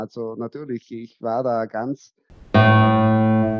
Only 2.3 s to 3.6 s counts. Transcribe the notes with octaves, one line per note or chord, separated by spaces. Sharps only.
A2